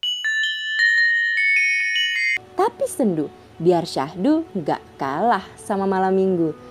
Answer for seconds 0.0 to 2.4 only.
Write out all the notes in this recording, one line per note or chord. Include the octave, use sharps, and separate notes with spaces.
F#7
A6
G7
A#6
A#6
C#7
D#7
D#7
F#7
C7